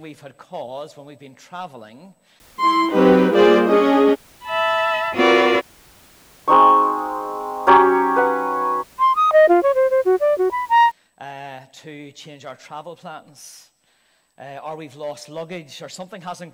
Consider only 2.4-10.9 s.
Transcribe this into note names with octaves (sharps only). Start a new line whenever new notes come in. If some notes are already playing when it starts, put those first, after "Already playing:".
E4 C6
F#3 C4 D#4 G4 B4
G3 A#3 F4 G#4 C5 D5
C#4 D4 G#4 D#5
E5 A5 B5
C4 F4 F#4 A#4 B4 D5
G#3 C4 D#4 C#6
F#3 C#4 G4 C#5
B4 F#5
C6
D#6
D#5
F4
C#5
C5
C5
F#4
D5
F#4
B5
A#5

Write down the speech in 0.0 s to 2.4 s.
we've had cause when we've been travelling